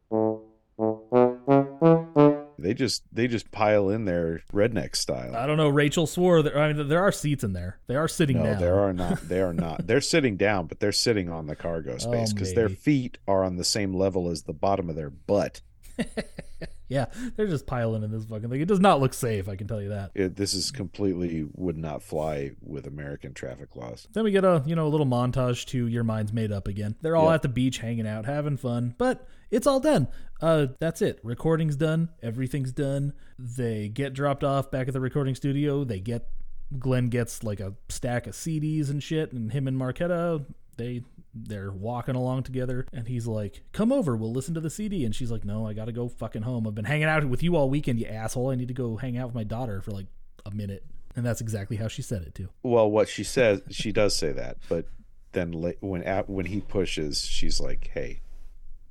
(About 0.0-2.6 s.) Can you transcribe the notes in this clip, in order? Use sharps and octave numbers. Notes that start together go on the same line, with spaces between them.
A2
A2
B2
C#3
E3
D3